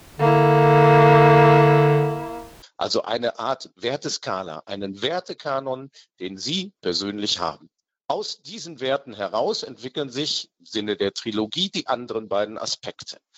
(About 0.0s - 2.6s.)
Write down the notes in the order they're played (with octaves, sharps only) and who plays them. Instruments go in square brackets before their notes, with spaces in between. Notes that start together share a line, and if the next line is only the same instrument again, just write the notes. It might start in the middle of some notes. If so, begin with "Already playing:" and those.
[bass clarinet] D3 [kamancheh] A#3 E4